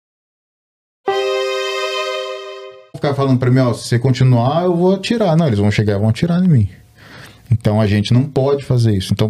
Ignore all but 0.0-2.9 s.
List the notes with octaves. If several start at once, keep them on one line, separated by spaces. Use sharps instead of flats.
G4 C5 D#5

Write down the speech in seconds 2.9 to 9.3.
ficar falando pra mim, ó, se você continuar, eu vou atirar. Não, eles vão chegar e vão atirar em mim. Então a gente não pode fazer isso. Então,